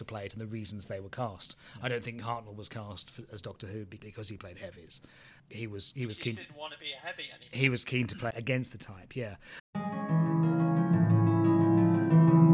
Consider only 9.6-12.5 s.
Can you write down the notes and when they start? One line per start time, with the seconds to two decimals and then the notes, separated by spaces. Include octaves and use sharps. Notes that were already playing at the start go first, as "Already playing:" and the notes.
9.75 G#3
9.92 C#4
10.09 E3
10.26 C#3
10.43 A#3
10.59 C#4
10.76 F3
10.93 A2
11.09 C#4
11.26 E4
11.44 G#3
11.60 F3
11.77 A3
11.94 C4
12.10 E3
12.27 C#3